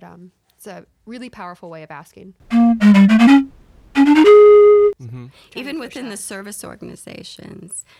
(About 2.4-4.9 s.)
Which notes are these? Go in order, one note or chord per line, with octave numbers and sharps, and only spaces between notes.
A#3
G#3
G3
A3
A#3
C#4
C#4
D4
D#4
G#4